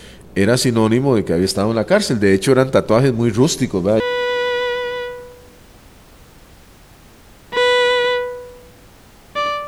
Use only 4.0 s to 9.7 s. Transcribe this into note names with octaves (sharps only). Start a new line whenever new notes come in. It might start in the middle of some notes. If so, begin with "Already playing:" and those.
Already playing: B4
B4
D5